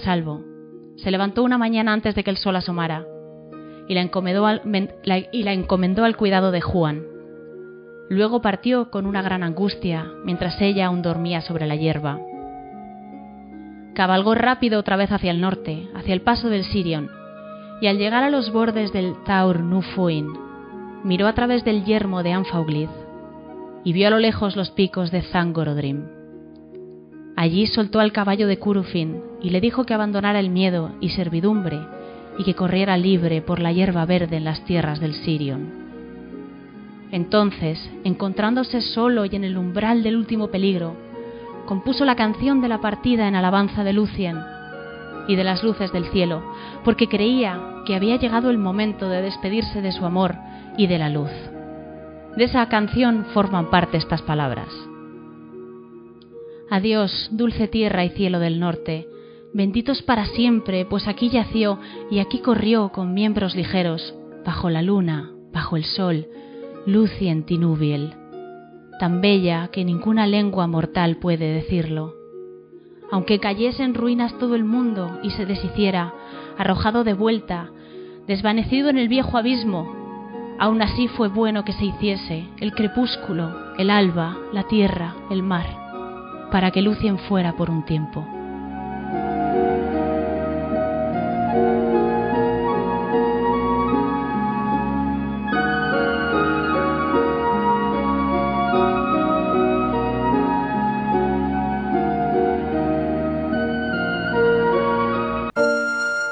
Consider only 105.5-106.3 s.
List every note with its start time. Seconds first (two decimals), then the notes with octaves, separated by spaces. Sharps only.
105.56 A#3 D4 F6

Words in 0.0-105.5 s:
salvo, se levantó una mañana antes de que el sol asomara, y la encomendó al, y la encomendó al cuidado de Juan. Luego partió con una gran angustia, mientras ella aún dormía sobre la hierba. Cabalgó rápido otra vez hacia el norte, hacia el paso del Sirion, y al llegar a los bordes del Taur Nufuin, miró a través del yermo de Anfauglid y vio a lo lejos los picos de Zangorodrim. Allí soltó al caballo de Curufin y le dijo que abandonara el miedo y servidumbre y que corriera libre por la hierba verde en las tierras del Sirion. Entonces, encontrándose solo y en el umbral del último peligro, compuso la canción de la partida en alabanza de Lucien y de las luces del cielo, porque creía que había llegado el momento de despedirse de su amor y de la luz. De esa canción forman parte estas palabras. Adiós, dulce tierra y cielo del norte, benditos para siempre, pues aquí yació y aquí corrió con miembros ligeros, bajo la luna, bajo el sol, Lucien Tinubiel, tan bella que ninguna lengua mortal puede decirlo. Aunque cayese en ruinas todo el mundo y se deshiciera, arrojado de vuelta, desvanecido en el viejo abismo, Aún así fue bueno que se hiciese el crepúsculo, el alba, la tierra, el mar, para que Lucien fuera por un tiempo.